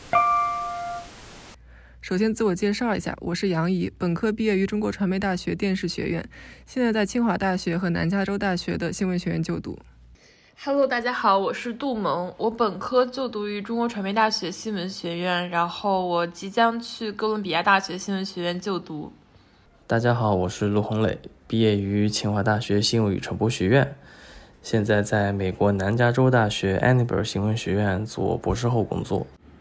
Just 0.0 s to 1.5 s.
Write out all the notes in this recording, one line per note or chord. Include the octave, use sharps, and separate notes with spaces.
F5 D6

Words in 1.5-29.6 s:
首先自我介绍一下，我是杨怡，本科毕业于中国传媒大学电视学院，现在在清华大学和南加州大学的新闻学院就读。Hello，大家好，我是杜萌，我本科就读于中国传媒大学新闻学院，然后我即将去哥伦比亚大学新闻学院就读。大家好，我是陆红磊，毕业于清华大学新闻与传播学院，现在在美国南加州大学 Annenberg 新闻学院做博士后工作。